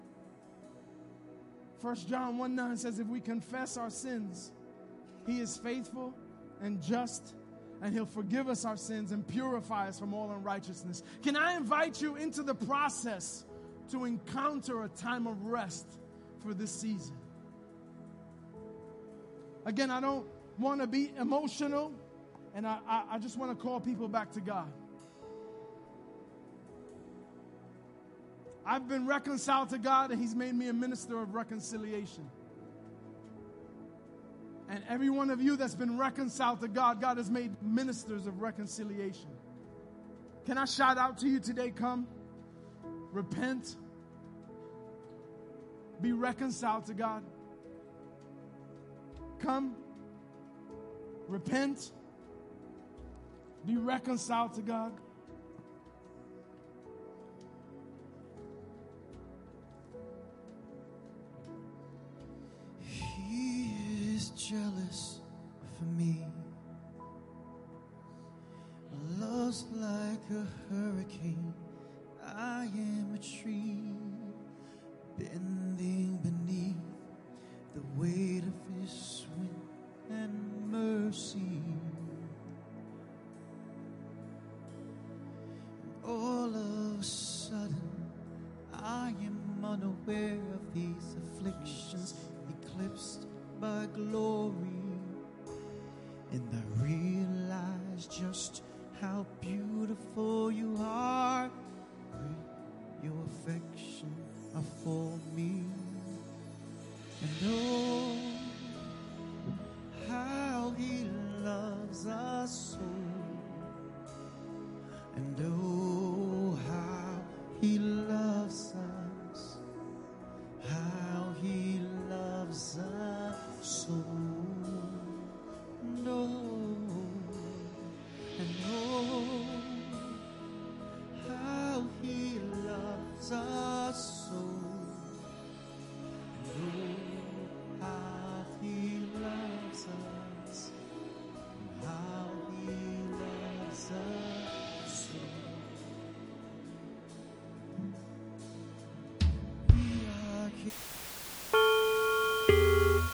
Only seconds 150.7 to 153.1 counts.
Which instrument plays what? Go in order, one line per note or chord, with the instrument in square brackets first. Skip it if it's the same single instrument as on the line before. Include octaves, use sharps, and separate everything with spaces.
[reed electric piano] A4 [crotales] C#6 F6 G7
[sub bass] E2 [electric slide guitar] G4 G#4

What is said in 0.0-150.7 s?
1 John 1 9 says, If we confess our sins, He is faithful and just, and He'll forgive us our sins and purify us from all unrighteousness. Can I invite you into the process to encounter a time of rest for this season. Again, I don't want to be emotional, and I, I, I just want to call people back to God. I've been reconciled to God, and He's made me a minister of reconciliation. And every one of you that's been reconciled to God, God has made ministers of reconciliation. Can I shout out to you today? Come repent, be reconciled to God. Come, repent, be reconciled to God. He is jealous for me. Lost like a hurricane I am a